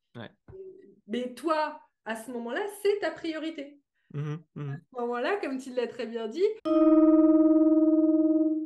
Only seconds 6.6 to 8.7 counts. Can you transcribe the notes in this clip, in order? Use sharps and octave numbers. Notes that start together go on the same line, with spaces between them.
D#4 E4 D#5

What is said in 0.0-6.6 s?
ouais. Mais toi, à ce moment-là, c'est ta priorité. Mhm, mhm. À ce moment-là, comme tu l'as très bien dit,